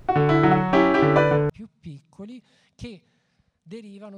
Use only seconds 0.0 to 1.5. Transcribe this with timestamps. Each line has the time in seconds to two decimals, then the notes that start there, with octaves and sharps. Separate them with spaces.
0.09 F#4
0.16 D3
0.29 E4
0.43 F#3
0.51 F#4
0.73 C#4 E4 G4
0.94 E4 G4
1.02 D3
1.16 B4 D5
1.31 D3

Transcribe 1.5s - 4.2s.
più piccoli che derivano